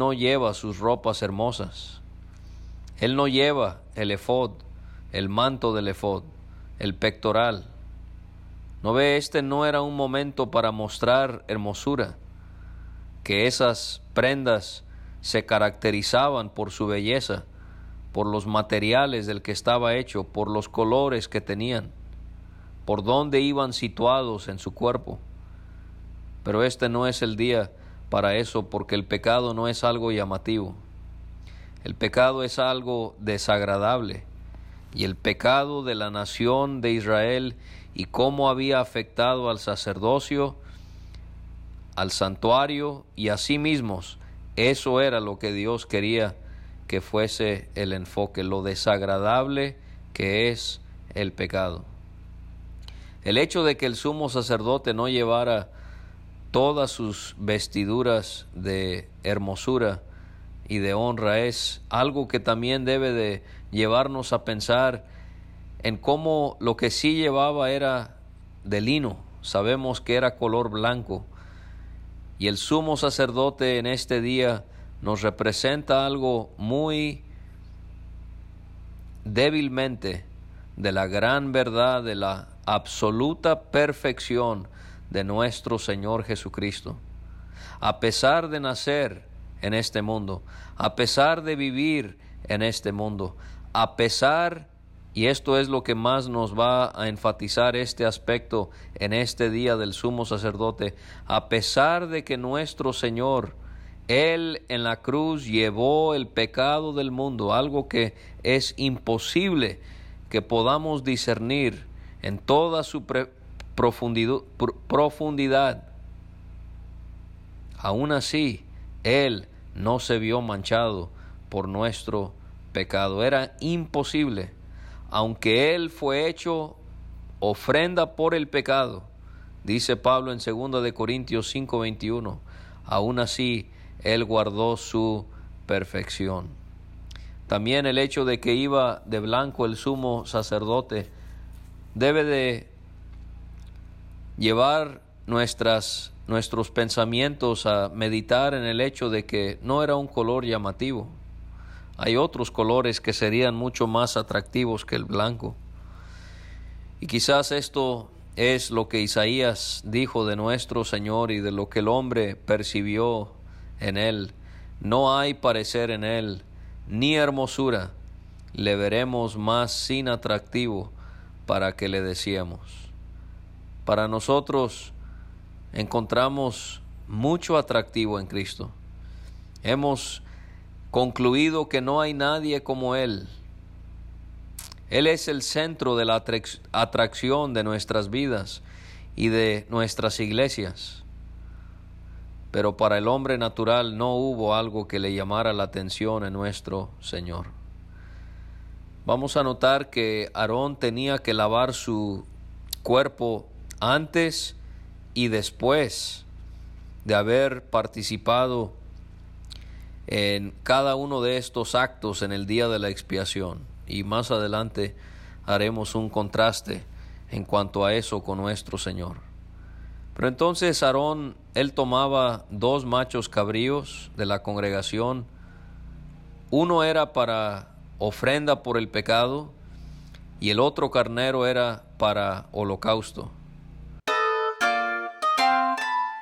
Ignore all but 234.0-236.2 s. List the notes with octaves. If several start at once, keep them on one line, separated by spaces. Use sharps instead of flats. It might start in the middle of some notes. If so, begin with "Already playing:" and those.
A4 B4 D#5
A#3 F4 D5 D6
D#5
C4 F5 C6
A5 B5